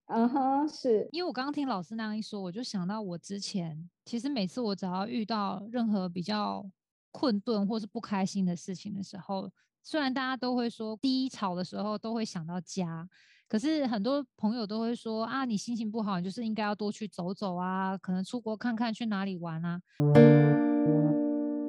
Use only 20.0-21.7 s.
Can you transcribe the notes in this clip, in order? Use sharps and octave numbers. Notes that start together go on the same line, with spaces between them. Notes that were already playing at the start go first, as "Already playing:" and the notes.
Already playing: D3
A#3 D4
D#3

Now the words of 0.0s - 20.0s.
嗯哼，是因为我刚刚听老师那样一说，我就想到我之前其实每次我只要遇到任何比较困顿或是不开心的事情的时候，虽然大家都会说低潮的时候都会想到家。可是很多朋友都会说啊，你心情不好，你就是应该要多去走走啊，可能出国看看，去哪里玩啊。